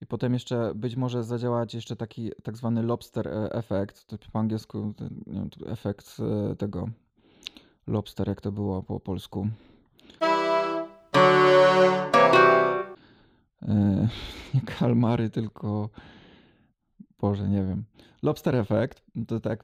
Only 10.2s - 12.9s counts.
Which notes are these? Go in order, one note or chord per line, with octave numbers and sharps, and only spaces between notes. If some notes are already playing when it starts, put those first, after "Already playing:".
E3 G3 E4
D3 F#3
C3 E3 A#3 C#5
G3 F#4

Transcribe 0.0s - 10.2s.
potem jeszcze być może zadziałać jeszcze taki tak zwany lobster e, efekt, to po angielsku efekt e, tego lobster, jak to było po polsku